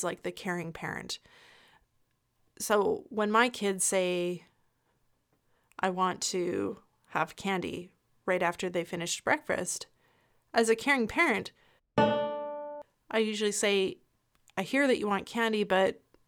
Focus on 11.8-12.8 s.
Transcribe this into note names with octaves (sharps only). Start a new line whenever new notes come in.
D4